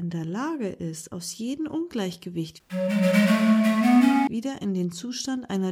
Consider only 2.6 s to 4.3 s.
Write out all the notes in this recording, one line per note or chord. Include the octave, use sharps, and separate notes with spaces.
F#3
G#3
F#3
G#3
A3
A3
B3
C#4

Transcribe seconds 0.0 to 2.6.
in der Lage ist, aus jedem Ungleichgewicht